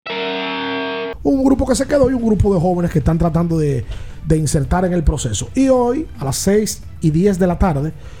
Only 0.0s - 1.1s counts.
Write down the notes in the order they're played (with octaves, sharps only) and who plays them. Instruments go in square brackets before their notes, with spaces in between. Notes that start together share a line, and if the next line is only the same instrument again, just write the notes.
[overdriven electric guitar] A#4 E5